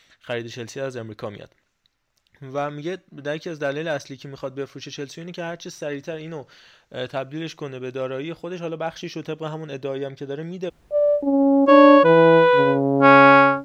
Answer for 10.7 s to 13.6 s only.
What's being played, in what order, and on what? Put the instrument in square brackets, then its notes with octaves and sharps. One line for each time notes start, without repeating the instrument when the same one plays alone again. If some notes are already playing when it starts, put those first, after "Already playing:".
[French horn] D5
C#4
[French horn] D4 [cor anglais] C#5
[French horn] E3 [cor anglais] B4
[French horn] C#3
[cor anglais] C#4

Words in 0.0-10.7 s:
خرید چلسی از امریکا میاد. و میگه در یکی از دلایل اصلی که می‌خواد بفروشه چلسی اینه که هرچه سریعتر اینو تبدیلش کنه به دارایی خودش حالا بخشی رو طبق همون ادعایی هم که داره میده